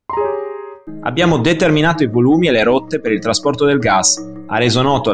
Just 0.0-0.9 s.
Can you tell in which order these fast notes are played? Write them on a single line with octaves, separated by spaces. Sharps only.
C6 A#5 G#4 C#5 G4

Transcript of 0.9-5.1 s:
Abbiamo determinato i volumi e le rotte per il trasporto del gas, ha reso noto